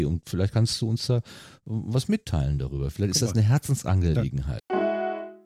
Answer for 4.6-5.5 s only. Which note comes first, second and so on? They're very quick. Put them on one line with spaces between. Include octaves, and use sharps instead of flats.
F#4 G#3 E4